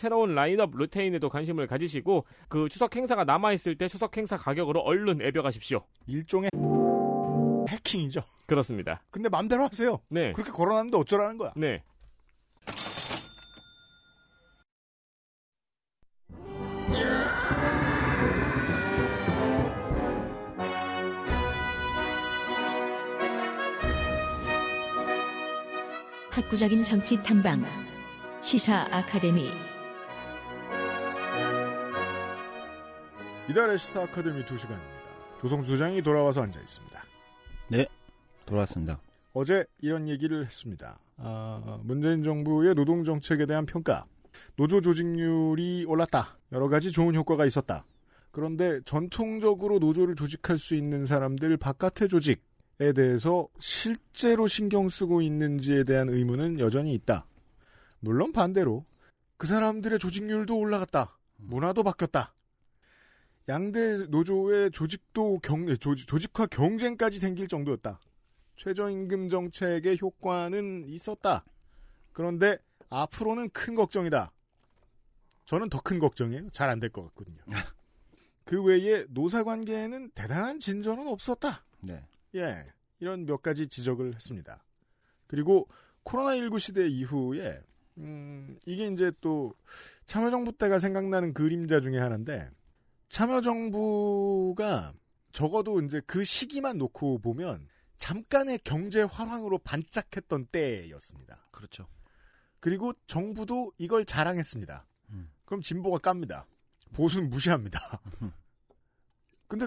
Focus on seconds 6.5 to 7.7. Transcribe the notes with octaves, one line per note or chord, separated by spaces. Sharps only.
D3 G3 A#3 F4
G4
C4 F4
D3 G3 A#3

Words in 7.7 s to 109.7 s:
해킹이죠. 그렇습니다. 근데 맘대로 하세요. 네. 그렇게 걸어놨는데 어쩌라는 거야. 네. 학구적인 정치 탐방 시사 아카데미 이달의 시사 아카데미 2시간입니다. 조성수 소장이 돌아와서 앉아 있습니다. 네, 돌아왔습니다. 어제 이런 얘기를 했습니다. 아, 문재인 정부의 노동 정책에 대한 평가. 노조 조직률이 올랐다. 여러 가지 좋은 효과가 있었다. 그런데 전통적으로 노조를 조직할 수 있는 사람들 바깥의 조직 에 대해서 실제로 신경 쓰고 있는지에 대한 의문은 여전히 있다. 물론 반대로 그 사람들의 조직률도 올라갔다. 문화도 바뀌었다. 양대 노조의 조직도 경, 조직, 조직화 경쟁까지 생길 정도였다. 최저임금 정책의 효과는 있었다. 그런데 앞으로는 큰 걱정이다. 저는 더큰 걱정이에요. 잘안될것 같거든요. 그 외에 노사 관계에는 대단한 진전은 없었다. 네. 예. 이런 몇 가지 지적을 했습니다. 그리고 코로나19 시대 이후에 음, 이게 이제 또 참여정부 때가 생각나는 그림자 중에 하나인데 참여정부가 적어도 이제 그 시기만 놓고 보면 잠깐의 경제 활황으로 반짝했던 때였습니다. 그렇죠. 그리고 정부도 이걸 자랑했습니다. 그럼 진보가 깝니다. 보수는 무시합니다. 근데